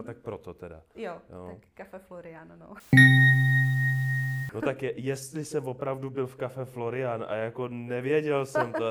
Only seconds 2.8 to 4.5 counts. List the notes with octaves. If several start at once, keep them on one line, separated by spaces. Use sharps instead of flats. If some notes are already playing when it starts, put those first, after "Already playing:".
C3 A#6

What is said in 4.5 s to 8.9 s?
No tak je, jestli jsem opravdu byl v kafe Florian a jako nevěděl jsem to,